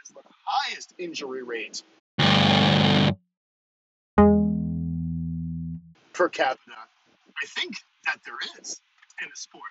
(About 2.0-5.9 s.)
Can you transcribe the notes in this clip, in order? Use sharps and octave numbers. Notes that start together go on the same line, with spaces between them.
D2 G2
E2 G#3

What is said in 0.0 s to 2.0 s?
has the highest injury rate